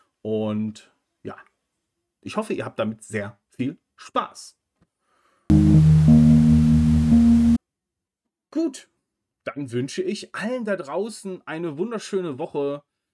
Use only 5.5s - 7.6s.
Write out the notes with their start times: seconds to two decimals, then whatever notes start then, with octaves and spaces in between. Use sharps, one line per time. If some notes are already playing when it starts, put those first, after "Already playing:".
Already playing: E2 D#3 G#3 D#4
5.74 D#3
6.08 A#3
6.43 D#2
6.78 D#2
7.12 A#3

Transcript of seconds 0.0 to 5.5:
und ja, ich hoffe, ihr habt damit sehr viel Spaß.